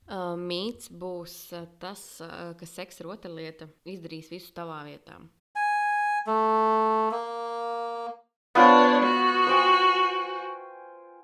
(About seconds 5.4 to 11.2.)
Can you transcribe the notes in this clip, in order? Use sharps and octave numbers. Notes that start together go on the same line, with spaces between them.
G#5
A3
A#3
B3 D4 F4 C5 C#5
F#4
C5 G5 G#5